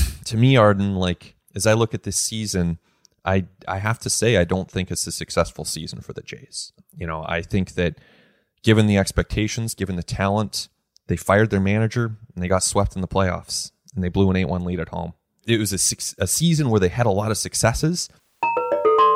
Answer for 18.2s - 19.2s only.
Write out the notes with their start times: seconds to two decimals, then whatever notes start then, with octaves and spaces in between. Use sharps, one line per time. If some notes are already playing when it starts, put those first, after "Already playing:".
18.43 A#5
18.57 B4
18.72 D5
18.85 A4
18.98 C6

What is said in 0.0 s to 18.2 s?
to me, Arden, like as I look at this season, I I have to say I don't think it's a successful season for the Jays. You know, I think that given the expectations, given the talent, they fired their manager and they got swept in the playoffs and they blew an 8-1 lead at home. It was a, a season where they had a lot of successes.